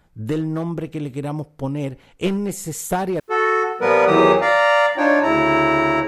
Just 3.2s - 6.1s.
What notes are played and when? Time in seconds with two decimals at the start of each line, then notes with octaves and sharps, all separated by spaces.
3.30 F#4 A4
3.81 A#2 F3 G3 B3 A#4 B4
4.07 E2 D#3 E3 F#3 G4 D#6
4.42 D5 F5 A#5
4.98 D4 D#4 F4 C#5 G5
5.23 D2 C#3 E4 A#5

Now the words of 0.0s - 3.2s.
del nombre que le queramos poner, es necesaria